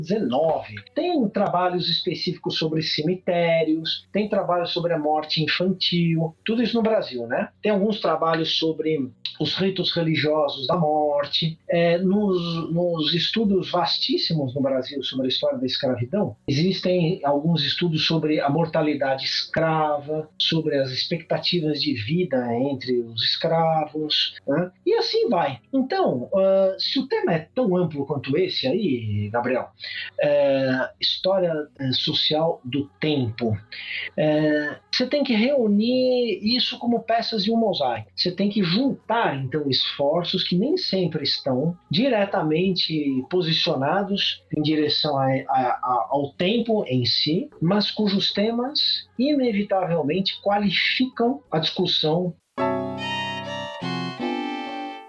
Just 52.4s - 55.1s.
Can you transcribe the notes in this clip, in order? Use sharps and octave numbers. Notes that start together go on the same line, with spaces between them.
G2 C3 C4 F#4 G#4 C#5 E5 A5
D#5 A#5
D5 A#5
C3 F3 C4 F#4 G#4 G#5 C6
B3 C4 D4 F4 G4 A4 G#5
C#5 G5